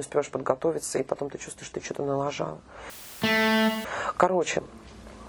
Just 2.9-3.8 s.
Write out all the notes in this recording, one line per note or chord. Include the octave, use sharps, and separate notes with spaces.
A3